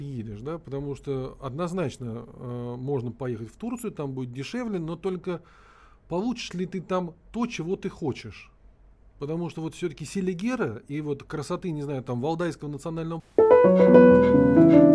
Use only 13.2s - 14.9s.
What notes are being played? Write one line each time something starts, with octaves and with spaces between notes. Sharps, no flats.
A4
B4
F#3 C#5
B4
E2
B4
E1
C#3
E3 E4
D4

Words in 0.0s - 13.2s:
едешь, да, потому что однозначно э, можно поехать в Турцию, там будет дешевле, но только получишь ли ты там то, чего ты хочешь. Потому что вот все-таки Селигера и вот красоты, не знаю, там Валдайского национального